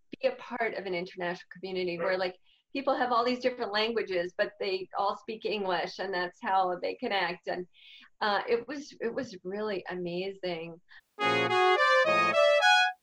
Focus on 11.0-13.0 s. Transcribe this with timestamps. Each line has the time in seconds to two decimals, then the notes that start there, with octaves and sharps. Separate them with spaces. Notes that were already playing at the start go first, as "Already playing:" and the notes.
11.20 A#2 F3 A#3 C#4 F#4 G#4
11.48 F#4 G#4
11.77 C5 D5
12.04 A2 F3 G#3 C#5 D#5
12.33 D5 E5
12.61 F#5 G#5